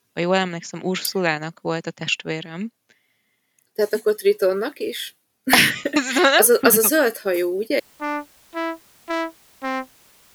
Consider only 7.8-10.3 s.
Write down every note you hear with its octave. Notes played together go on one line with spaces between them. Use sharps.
D4
E4
E4
C4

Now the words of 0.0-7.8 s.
ha jól emlékszem, Ursulának volt a testvérem. Tehát akkor Tritonnak is? az, a, az a zöld hajú, ugye?